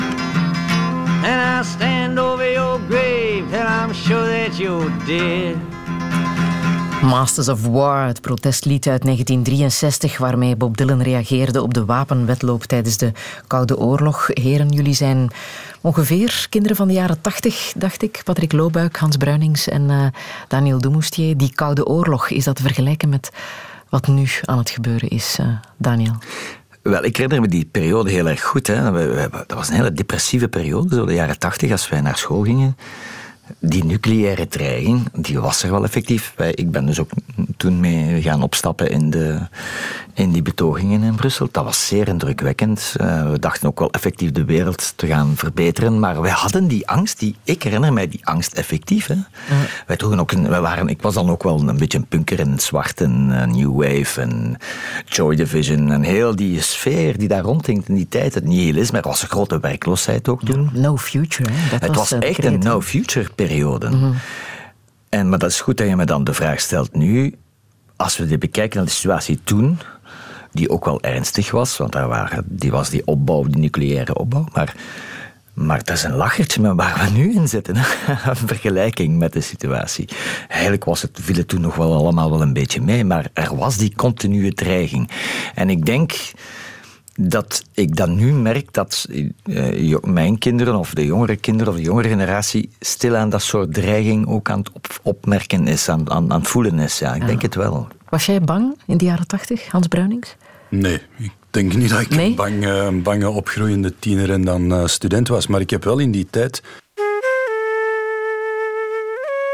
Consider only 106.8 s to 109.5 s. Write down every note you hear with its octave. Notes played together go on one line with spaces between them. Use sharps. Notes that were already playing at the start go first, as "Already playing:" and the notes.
G#4
C5
A4
C5
D#5
C#5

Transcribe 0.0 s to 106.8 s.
And I stand over your grave till I'm sure that you're dead. Masters of War, het protestlied uit 1963 waarmee Bob Dylan reageerde op de wapenwetloop tijdens de Koude Oorlog. Heren, jullie zijn ongeveer kinderen van de jaren 80, dacht ik. Patrick Loobuik, Hans Bruinings en uh, Daniel Dumoustier. Die Koude Oorlog, is dat vergelijken met wat nu aan het gebeuren is, uh, Daniel? Wel, ik herinner me die periode heel erg goed. Hè. Dat was een hele depressieve periode, zo de jaren tachtig, als wij naar school gingen die nucleaire dreiging, die was er wel effectief. Ik ben dus ook toen mee gaan opstappen in, de, in die betogingen in Brussel. Dat was zeer indrukwekkend. Uh, we dachten ook wel effectief de wereld te gaan verbeteren, maar wij hadden die angst, die, ik herinner mij die angst effectief. Hè. Wij droegen ook wij waren, ik was dan ook wel een beetje een punker in het zwart en uh, New Wave en Joy Division en heel die sfeer die daar rondhing in die tijd. Het nihilisme, er was een grote werkloosheid ook toen. no future, hè? Dat het was, was echt een no future periode. En, maar dat is goed dat je me dan de vraag stelt nu. Als we dit bekijken naar de situatie toen, die ook wel ernstig was, want daar waren, die was die opbouw, die nucleaire opbouw. Maar, maar dat is een lachertje met waar we nu in zitten. Een vergelijking met de situatie. Eigenlijk was het, viel het toen nog wel allemaal wel een beetje mee, maar er was die continue dreiging. En ik denk dat ik dan nu merk dat uh, mijn kinderen of de jongere kinderen of de jongere generatie stilaan dat soort dreiging ook aan het op, opmerken is, aan, aan, aan het voelen is. Ja, ik ja. denk het wel. Was jij bang in de jaren tachtig, Hans Bruinings? Nee, ik denk niet dat ik nee? een bange, bange opgroeiende tiener en dan uh, student was. Maar ik heb wel in die tijd